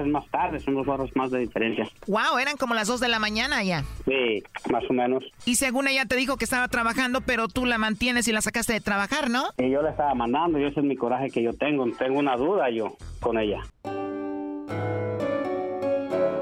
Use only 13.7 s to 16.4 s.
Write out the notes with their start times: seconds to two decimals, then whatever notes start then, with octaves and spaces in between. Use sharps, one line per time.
13.85 D4 G4
14.68 D2 G#2 E3
15.20 C#4 D4 D5
15.45 F#4
15.82 C#4
16.10 D2 D#3 F#3 E4 C#5 E5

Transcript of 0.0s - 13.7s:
es más tarde, son dos horas más de diferencia. Wow, eran como las dos de la mañana ya. Sí, más o menos. Y según ella te dijo que estaba trabajando, pero tú la mantienes y la sacaste de trabajar, ¿no? Y yo le estaba mandando y ese es mi coraje que yo tengo. Tengo una duda yo con ella.